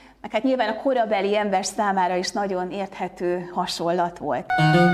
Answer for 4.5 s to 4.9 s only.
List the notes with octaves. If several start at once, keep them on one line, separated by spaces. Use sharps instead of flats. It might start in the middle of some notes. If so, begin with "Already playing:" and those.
Already playing: F#5
D#3
F3